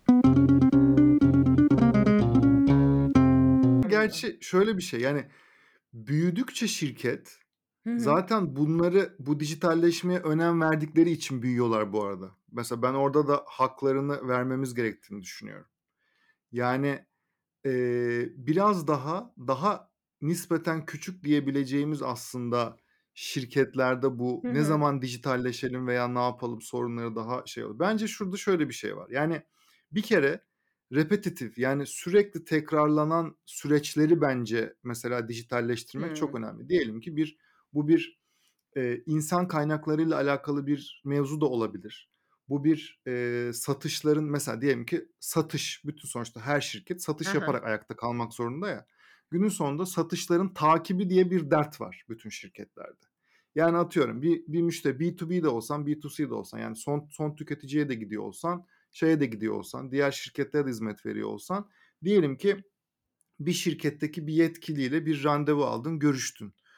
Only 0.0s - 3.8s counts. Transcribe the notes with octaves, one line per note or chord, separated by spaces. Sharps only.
B3
F2 C3 C4
C#4
C#4
C4
C2 C3 C#4
D4
F2 C3 C#4
C#4
C4
D4
C#2 C3 A3 C#4
A#3
G#3
G#3
C2 A#2
C4
C#4
C#2 C#3
F2 C3 C4
B2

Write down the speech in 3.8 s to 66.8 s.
gerçi şöyle bir şey yani büyüdükçe şirket Hı hı. zaten bunları bu dijitalleşmeye önem verdikleri için büyüyorlar bu arada. Mesela ben orada da haklarını vermemiz gerektiğini düşünüyorum. Yani eee, biraz daha daha nispeten küçük diyebileceğimiz aslında şirketlerde bu Hı ne zaman dijitalleşelim veya ne yapalım sorunları daha şey olur. Bence şurada şöyle bir şey var. Yani bir kere repetitif yani sürekli tekrarlanan süreçleri bence mesela dijitalleştirmek çok Hı. önemli. Diyelim ki bir bu bir e, insan kaynaklarıyla alakalı bir mevzu da olabilir. Bu bir e, satışların mesela diyelim ki satış bütün sonuçta her şirket satış Aha. yaparak ayakta kalmak zorunda ya. Günün sonunda satışların takibi diye bir dert var bütün şirketlerde. Yani atıyorum bir, bir müşteri B2B de olsan B2C de olsan yani son, son tüketiciye de gidiyor olsan şeye de gidiyor olsan diğer şirketlere de hizmet veriyor olsan diyelim ki bir şirketteki bir yetkiliyle bir randevu aldın görüştün.